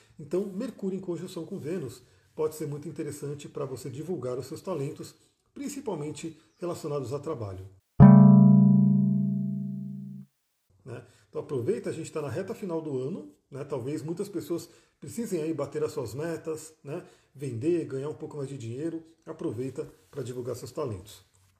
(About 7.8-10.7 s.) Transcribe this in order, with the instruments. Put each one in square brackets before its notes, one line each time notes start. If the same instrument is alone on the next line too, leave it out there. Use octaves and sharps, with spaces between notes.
[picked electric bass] C#3 G3 A3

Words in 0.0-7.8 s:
Então, Mercúrio em conjunção com Vênus pode ser muito interessante para você divulgar os seus talentos, principalmente relacionados a trabalho.